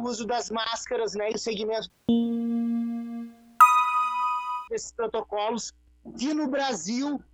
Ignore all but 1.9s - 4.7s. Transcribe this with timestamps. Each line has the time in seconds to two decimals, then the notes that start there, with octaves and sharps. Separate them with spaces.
2.09 A#3
3.60 B5 D#6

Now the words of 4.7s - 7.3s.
desses protocolos, que no Brasil